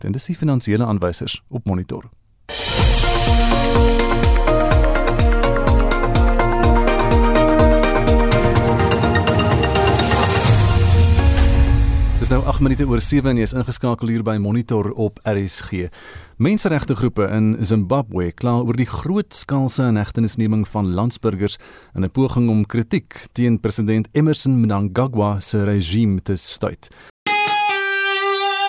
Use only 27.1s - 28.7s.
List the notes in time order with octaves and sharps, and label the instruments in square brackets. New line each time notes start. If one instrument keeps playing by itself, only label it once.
[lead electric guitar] G#4
G#4
G4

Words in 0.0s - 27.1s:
En dis die finansiële aanwysers op monitor. Dis nou 8 minute oor 7 en jy is ingeskakel hier by Monitor op RSG. Menseregte groepe in Zimbabwe kla oor die grootskaalse inhegtenisneming van landsburgers in 'n poging om kritiek teen president Emmerson Mnangagwa se regime te stuit.